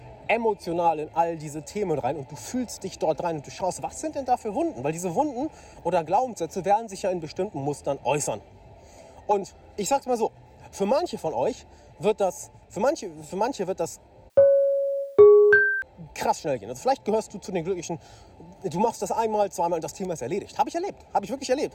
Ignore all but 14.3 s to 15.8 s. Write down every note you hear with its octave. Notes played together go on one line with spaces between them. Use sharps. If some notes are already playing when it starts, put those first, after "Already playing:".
C#5
G#4
G6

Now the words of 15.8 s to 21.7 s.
krass schnell gehen. Also vielleicht gehörst du zu den Glücklichen, du machst das einmal, zweimal und das Thema ist erledigt. Habe ich erlebt, habe ich wirklich erlebt.